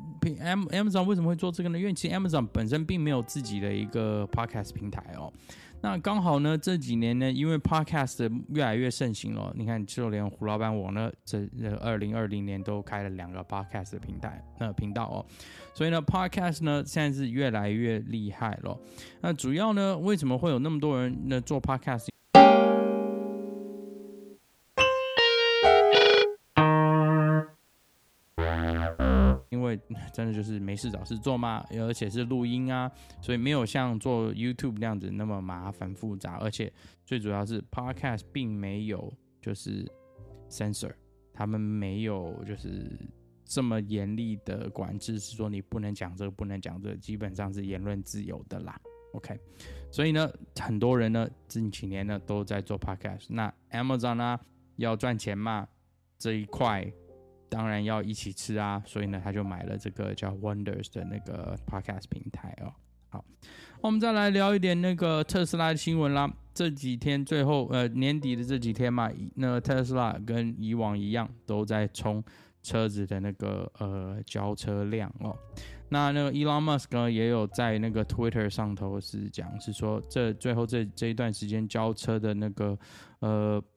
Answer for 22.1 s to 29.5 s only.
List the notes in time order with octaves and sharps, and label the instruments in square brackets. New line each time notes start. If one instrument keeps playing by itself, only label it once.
[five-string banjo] G#3 A#3 C#4 G4
[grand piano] C5 E7 F#7
[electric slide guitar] A#4
[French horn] G#4 [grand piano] E5 F#5 G5
[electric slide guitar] A#4 B4
D#3
[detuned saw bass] E2
C2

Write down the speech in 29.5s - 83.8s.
因为 真的就是没事找事做嘛，而且是录音啊，所以没有像做 YouTube 那样子那么麻烦复杂，而且 最主要是。Podcast 并没有 就是 censor，他们没有就是这么严厉的管制，是说你不能讲这个，不能讲这个，基本上是言论自由的啦。OK，所以呢，很多人呢近几年呢都在做 Podcast。那 Amazon 呢 要赚钱嘛，这一块 当然要一起吃啊，所以呢他就买了这个叫 Wonders 的那个 Podcast 平台哦。好，我们再来聊一点那个特斯拉的新闻啦。这几天最后呃年底的这几天嘛，那特斯拉跟以往一样都在冲车子的那个呃交车量哦。那那个 Elon Musk 呢也有在那个 Twitter 上头是讲是说，这最后这这一段时间交车的那个 呃